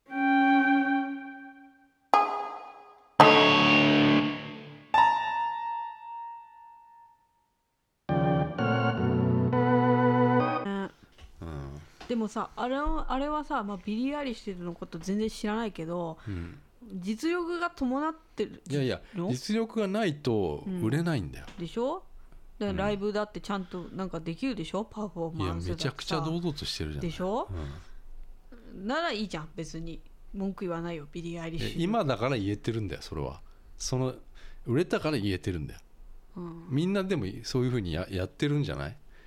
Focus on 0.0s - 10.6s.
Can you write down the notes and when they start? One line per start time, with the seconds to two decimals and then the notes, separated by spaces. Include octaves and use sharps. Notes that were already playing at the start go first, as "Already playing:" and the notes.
0.11 C#4 G5
2.14 G#4
3.20 D2 A3 D#4 C#5
4.94 A5 A#5
8.09 D#2 C#3 F3 D5 G5
8.59 A#2 A3 C4 C#5 F#5 F6
8.97 F#2 B2 A3
9.53 B2 B3 A4 B4 F#5
10.40 D#4 C#5 G5 D#6